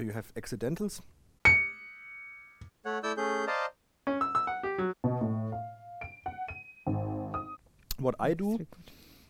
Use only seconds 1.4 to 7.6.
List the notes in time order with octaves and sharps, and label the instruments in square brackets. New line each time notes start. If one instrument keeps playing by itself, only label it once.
[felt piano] C#7
[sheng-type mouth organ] A3 C#5 F#5
A3 E4 D5 E6 G6
A3 C#4 G#4 G6
C5 D5 D#5 F5 A5 A#5
[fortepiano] C#4
E6
E6
F#5
G4
F#3
[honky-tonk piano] B2
A2
F5
D7
F#5
D#7
G#1
D#6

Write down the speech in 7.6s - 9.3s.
What I do